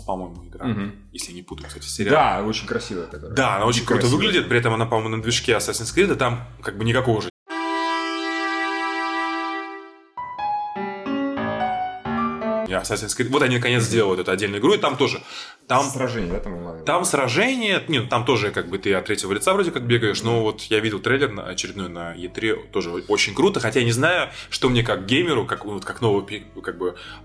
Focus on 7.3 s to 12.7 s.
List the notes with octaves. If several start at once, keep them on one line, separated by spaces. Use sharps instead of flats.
E4 G4
B5
G#5
G3
C#4
A1
F#5
D#2
D6
A3